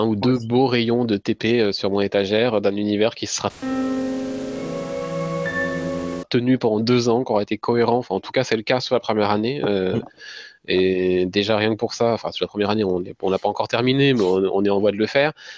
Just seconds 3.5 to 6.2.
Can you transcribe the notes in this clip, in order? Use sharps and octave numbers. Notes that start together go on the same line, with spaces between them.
F#1 C4
E3 F#3 C#5
F2 A6